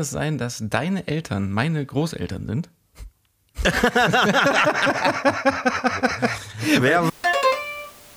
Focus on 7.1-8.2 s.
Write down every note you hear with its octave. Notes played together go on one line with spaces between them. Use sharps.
F4
C#5
C5
D5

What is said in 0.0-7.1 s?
es sein, dass deine Eltern meine Großeltern sind? Wer